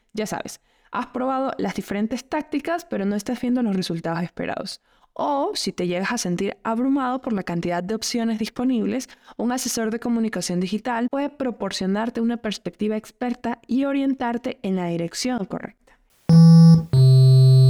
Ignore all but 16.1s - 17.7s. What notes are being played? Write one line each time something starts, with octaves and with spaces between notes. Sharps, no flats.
E3
C3